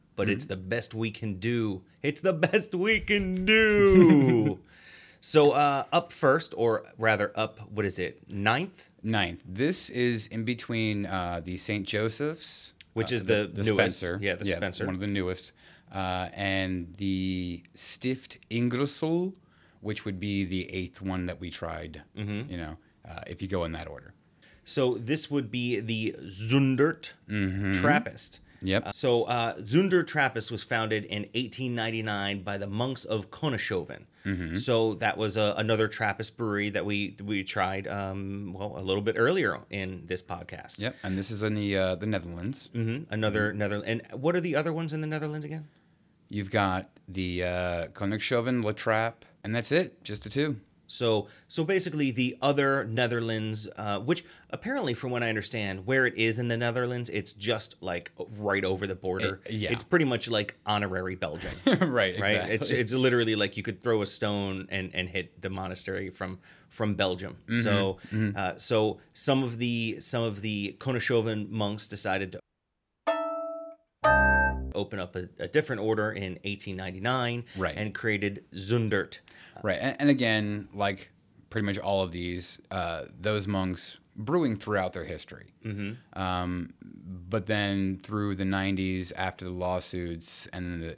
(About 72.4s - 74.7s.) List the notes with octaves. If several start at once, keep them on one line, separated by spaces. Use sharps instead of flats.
D4 D#4 E5
C2 C#3 D4 C#5 D#5 A5 G6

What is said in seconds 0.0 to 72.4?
but it's Mm-hmm. the best we can do. It's the best we can do. So uh, up first, or rather up, what is it, ninth? Ninth. This is in between uh, the St. Joseph's, Which uh, is the newest. Spencer. Yeah, the Spencer. one of the newest, uh, and the Stift Engelszell, which would be the eighth one that we tried. Mm-hmm. You know, uh, if you go in that order. So this would be the Zundert Trappist. Mm-hmm. Yep. Uh, so uh, Zundert Trappist was founded in 1899 by the monks of Koningshoeven. Mm-hmm. So that was uh, another Trappist brewery that we we tried um, well a little bit earlier in this podcast. Yep. And this is in the uh, the Netherlands. hmm Another Netherlands. And what are the other ones in the Netherlands again? You've got the uh, Koningshoeven, La Trappe, and that's it. Just the two. So, so basically, the other Netherlands, uh, which apparently, from what I understand, where it is in the Netherlands, it's just like right over the border. Eh, yeah. it's pretty much like honorary Belgium, right. right? It's it's literally like you could throw a stone and, and hit the monastery from from Belgium. Mm-hmm. So, uh, so some of the some of the Koningshoeven monks decided to